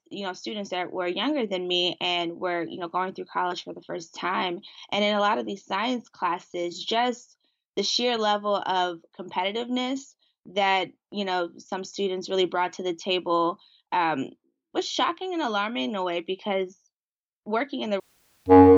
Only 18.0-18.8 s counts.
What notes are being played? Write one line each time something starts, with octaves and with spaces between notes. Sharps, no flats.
F#2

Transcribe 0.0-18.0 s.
you know, students that were younger than me and were, you know, going through college for the first time. And in a lot of these science classes, just the sheer level of competitiveness that, you know, some students really brought to the table um, was shocking and alarming in a way because working in the